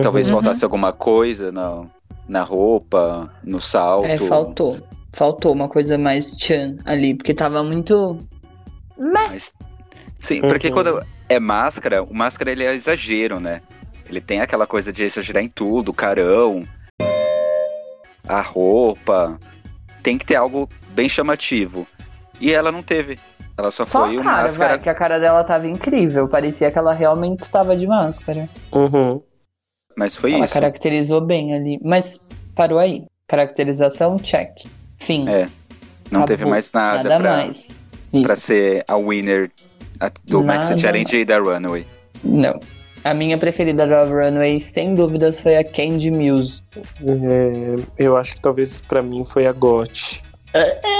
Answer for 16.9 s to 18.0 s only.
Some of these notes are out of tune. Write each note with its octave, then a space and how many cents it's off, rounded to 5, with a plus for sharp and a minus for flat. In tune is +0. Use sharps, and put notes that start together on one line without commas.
C5 +0 D#5 -45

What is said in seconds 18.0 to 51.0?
a roupa. Tem que ter algo bem chamativo. E ela não teve. Ela só, Só foi a o cara, máscara. vai, que a cara dela tava incrível. Parecia que ela realmente tava de máscara. Uhum. Mas foi ela isso. caracterizou bem ali. Mas parou aí. Caracterização, check. Fim. É, Não teve Acabou. mais nada, Nada pra, mais. pra ser a winner do Max Challenge e da Runway. Não. A minha preferida da Runway, sem dúvidas, foi a Candy Muse. É, eu acho que talvez pra mim foi a GOT.